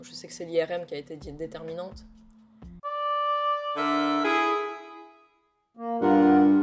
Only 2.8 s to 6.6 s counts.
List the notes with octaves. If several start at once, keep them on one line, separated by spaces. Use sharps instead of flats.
D5
D3 A#4 E5
E4 G#4
A#3
G2 F4 A#4 F#5